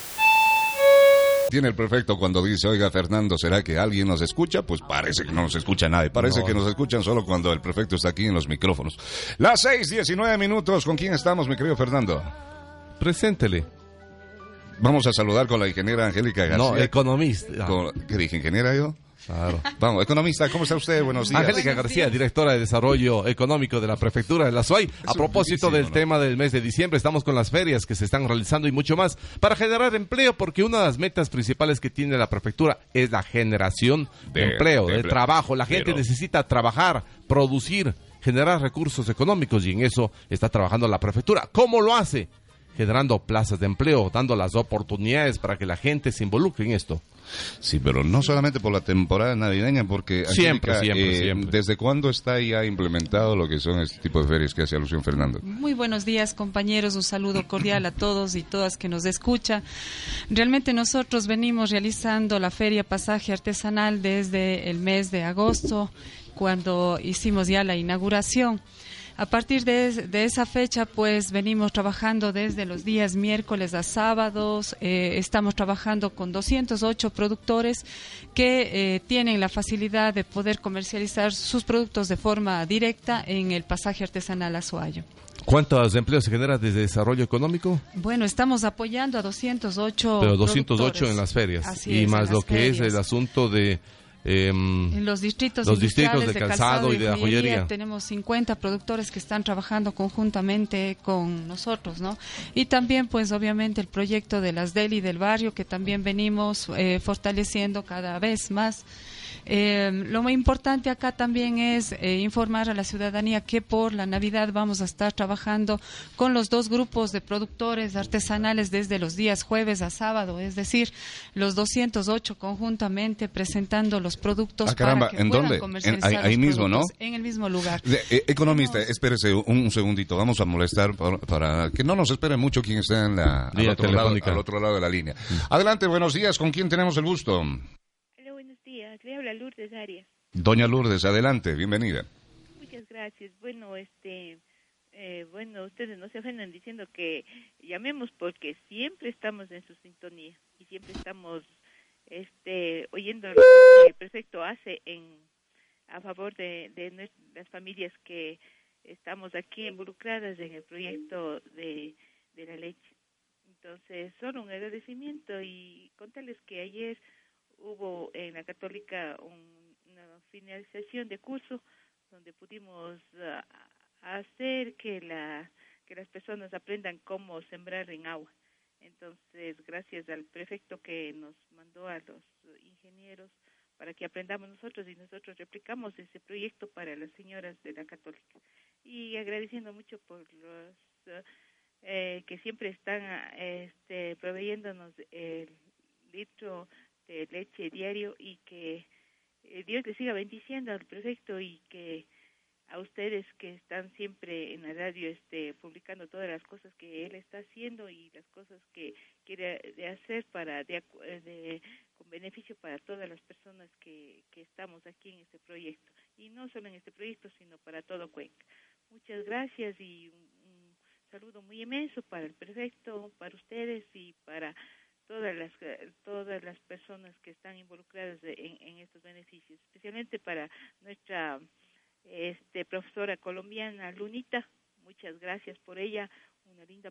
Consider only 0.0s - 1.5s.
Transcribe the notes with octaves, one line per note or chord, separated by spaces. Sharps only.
A5
C#5